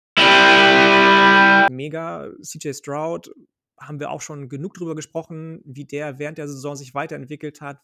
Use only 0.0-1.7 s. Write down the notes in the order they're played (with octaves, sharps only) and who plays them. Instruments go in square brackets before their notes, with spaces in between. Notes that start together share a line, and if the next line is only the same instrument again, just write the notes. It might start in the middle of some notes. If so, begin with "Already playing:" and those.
[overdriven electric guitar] G3 E4